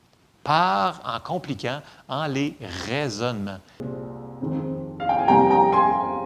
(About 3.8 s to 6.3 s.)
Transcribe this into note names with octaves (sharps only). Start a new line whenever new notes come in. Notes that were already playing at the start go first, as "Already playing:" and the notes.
Already playing: C2 A#2 G#3 C4
F2 D#3 G#3 C4
F5
G5
G#5
F2 C3 G3 A#3 G5 A#5
G5 A#5
G#5 C6